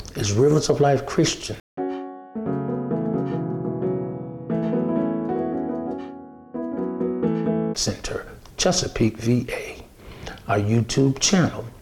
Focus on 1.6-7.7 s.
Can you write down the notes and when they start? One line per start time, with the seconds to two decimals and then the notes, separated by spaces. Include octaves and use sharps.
1.77 C#4 F#4
2.35 A3
2.46 C#3 F#3
2.68 F#3 B3
2.91 E3 A3
3.05 A3
3.13 C#3 F#3
3.30 B2 E3
3.48 B2
3.65 B2 E3
3.81 C#3 F#3
4.50 E3 A3
4.63 A3
4.73 F#3 B3
4.89 E4
4.96 A3 C#4
5.29 F#4
5.36 B3 E4
5.52 C#4 F#4
5.69 B3 E4
5.86 C#4 F#4
6.54 B3 E4
6.72 C#4
6.77 F#3 B3
7.00 F#3 B3
7.23 E3 A3
7.46 E3 A3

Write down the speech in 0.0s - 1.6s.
is Rivers of Life Christian